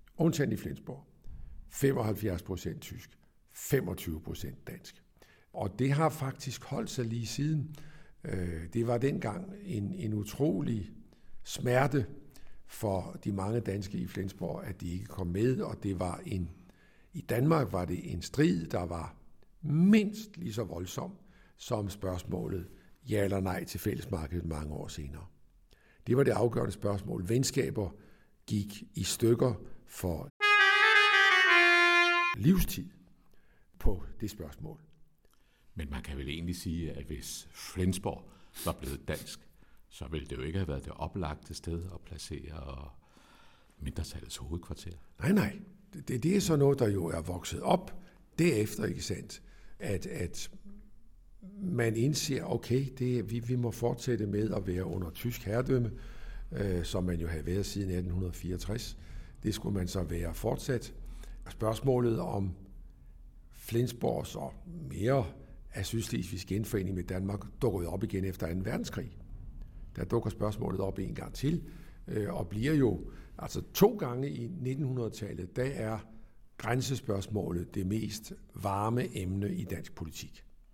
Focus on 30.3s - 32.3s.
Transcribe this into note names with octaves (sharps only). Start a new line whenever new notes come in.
G#4
G4
G#4
A4
G#4
G4
F#4
F4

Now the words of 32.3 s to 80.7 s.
livstid på det spørgsmål. Men man kan vel egentlig sige, at hvis Flensborg var blevet dansk, så ville det jo ikke have været det oplagte sted at placere øh, mindretallets hovedkvarter. Nej, nej. Det, det er så noget, der jo er vokset op derefter, ikke sandt? At, at man indser, okay, det, vi, vi må fortsætte med at være under tysk herredømme. øh, som man jo havde været siden 1864. Det skulle man så være fortsat. Spørgsmålet om Flensborgs og mere af Sydslesvigs genforening med Danmark dukkede op igen efter 2. verdenskrig. Der dukker spørgsmålet op en gang til, øh, og bliver jo altså to gange i 1900-tallet, der er grænsespørgsmålet det mest varme emne i dansk politik.